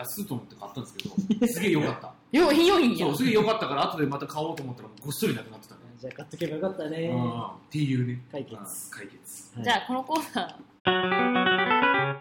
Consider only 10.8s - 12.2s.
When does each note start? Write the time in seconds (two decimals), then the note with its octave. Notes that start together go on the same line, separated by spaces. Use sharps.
10.87 F#3 F#4
11.03 F#3
11.12 G4
11.19 B3
11.35 F#3 F#4
11.46 F#4
11.51 F#3
11.58 G4
11.66 B3 A4
11.82 C#4 B4
11.94 G4
11.98 C#3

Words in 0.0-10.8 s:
安いと思って買ったんですけど、 すげえ良かった。よ、ひよいんやそう、。すげえ良かったから、後でまた買おうと思ったら、ごっそりなくなってたね。じゃあ買っとけばよかったね。うんっていうね。解決うん解決。はいじゃあ、このコーナー、